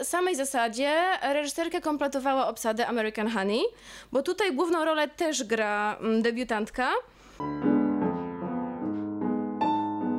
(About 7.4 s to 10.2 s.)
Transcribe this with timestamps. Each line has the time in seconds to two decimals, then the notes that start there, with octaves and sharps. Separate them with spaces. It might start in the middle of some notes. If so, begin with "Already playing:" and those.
Already playing: D2 B5
7.62 D3 G#3 B3
8.01 F2
8.41 F3 B3
8.81 G#2
9.21 G#3 B3
9.61 G#2 A5
10.01 G#3 B3